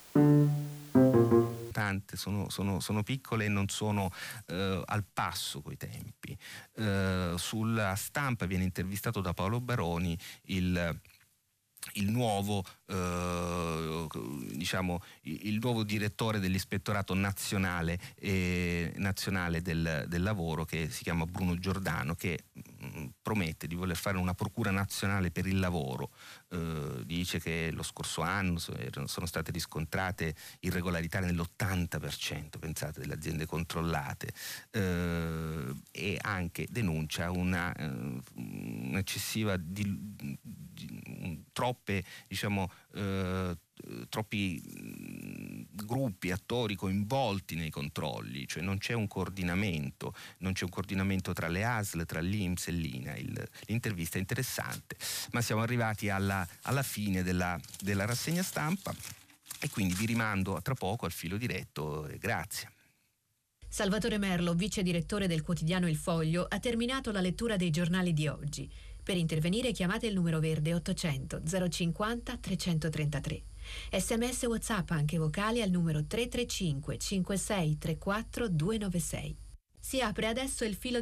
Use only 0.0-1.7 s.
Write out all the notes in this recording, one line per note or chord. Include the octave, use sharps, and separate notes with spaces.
D3
C3
A#2
A#2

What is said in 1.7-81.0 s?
tante, sono, sono, sono piccole e non sono eh, al passo coi tempi. Eh, sulla stampa viene intervistato da Paolo Baroni il il nuovo, eh, diciamo, il nuovo, direttore dell'ispettorato nazionale, eh, nazionale del, del, lavoro che si chiama Bruno Giordano che mh, mm, promette di voler fare una procura nazionale per il lavoro. Eh, dice che lo scorso anno sono state riscontrate irregolarità nell'80% pensate delle aziende controllate. Eh, e anche denuncia una, uh, un'eccessiva di, troppe diciamo uh, troppi gruppi, attori coinvolti nei controlli, cioè non c'è un coordinamento, non c'è un coordinamento tra le ASL, tra l'Inps e l'INAIL. L'intervista è interessante, ma siamo arrivati alla, alla fine della, della rassegna stampa e quindi vi rimando tra poco al filo diretto grazie. Salvatore Merlo, vice direttore del quotidiano Il Foglio, ha terminato la lettura dei giornali di oggi. Per intervenire chiamate il numero verde 800 050 333. Sms WhatsApp anche vocali al numero 335 5634 296. Si apre adesso il filo